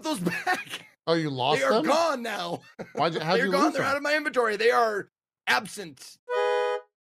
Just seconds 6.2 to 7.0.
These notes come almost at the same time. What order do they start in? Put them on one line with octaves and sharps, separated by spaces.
B4 D#5 G#4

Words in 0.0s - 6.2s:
those back. Oh, you lost they are them? gone now. How'd They're you gone. They're them? out of my inventory. They are absent.